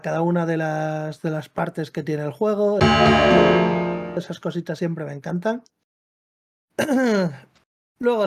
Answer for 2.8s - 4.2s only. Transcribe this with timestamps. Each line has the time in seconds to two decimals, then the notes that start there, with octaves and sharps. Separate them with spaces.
2.81 D2
3.00 D#5 F5
3.06 D2
3.18 D5 E5
3.30 F3
3.37 G#4 A#4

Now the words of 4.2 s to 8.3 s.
Esas cositas siempre me encantan. Luego